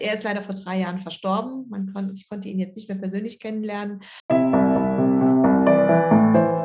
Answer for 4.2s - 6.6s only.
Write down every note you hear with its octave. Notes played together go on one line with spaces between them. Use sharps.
C3 E4 E5
C2
C2
C3
C3
C2
E3 D5
E3
A2
E3 C5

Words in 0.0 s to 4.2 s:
Er ist leider vor drei Jahren verstorben. Man kon ich konnte ihn jetzt nicht mehr persönlich kennenlernen,